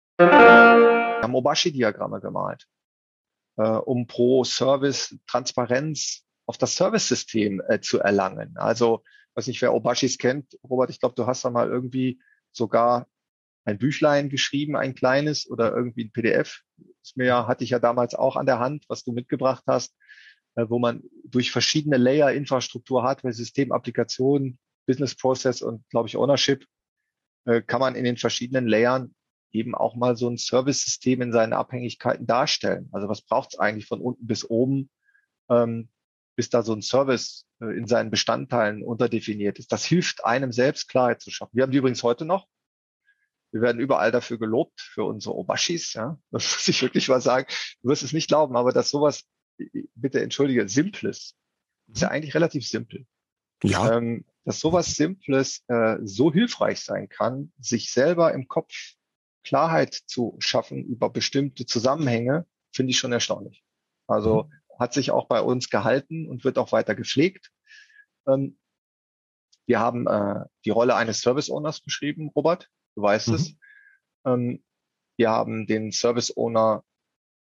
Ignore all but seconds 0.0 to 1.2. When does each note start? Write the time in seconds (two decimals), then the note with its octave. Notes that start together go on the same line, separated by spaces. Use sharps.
0.20 F3
0.26 F#3
0.32 D4
0.39 A#3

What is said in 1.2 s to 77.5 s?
haben Obashi-Diagramme gemalt, äh, um pro Service Transparenz auf das Service-System äh, zu erlangen. Also, weiß nicht, wer Obashis kennt, Robert, ich glaube, du hast da mal irgendwie sogar ein Büchlein geschrieben, ein kleines oder irgendwie ein PDF. Das mir ja, hatte ich ja damals auch an der Hand, was du mitgebracht hast, äh, wo man durch verschiedene Layer Infrastruktur, Hardware, System, Applikation, Business Process und, glaube ich, Ownership äh, kann man in den verschiedenen Layern eben auch mal so ein Service-System in seinen Abhängigkeiten darstellen. Also was braucht es eigentlich von unten bis oben, ähm, bis da so ein Service äh, in seinen Bestandteilen unterdefiniert ist. Das hilft einem selbst Klarheit zu schaffen. Wir haben die übrigens heute noch. Wir werden überall dafür gelobt, für unsere Obashis. Ja? Das muss ich wirklich mal sagen. Du wirst es nicht glauben, aber dass sowas, bitte entschuldige, Simples, ist ja eigentlich relativ simpel. Ja. Ähm, dass sowas Simples äh, so hilfreich sein kann, sich selber im Kopf Klarheit zu schaffen über bestimmte Zusammenhänge, finde ich schon erstaunlich. Also mhm. hat sich auch bei uns gehalten und wird auch weiter gepflegt. Ähm, wir haben äh, die Rolle eines Service Owners beschrieben, Robert, du weißt mhm. es. Ähm, wir haben den Service Owner,